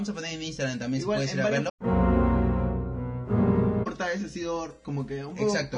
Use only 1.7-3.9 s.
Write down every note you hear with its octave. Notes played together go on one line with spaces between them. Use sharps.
B1 F2 C3 F#3 A#3 C4
B2
A#1 F#2 B2 G3 G#3 A#3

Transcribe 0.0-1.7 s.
vamos a poner en Instagram también Igual si en varios verlo.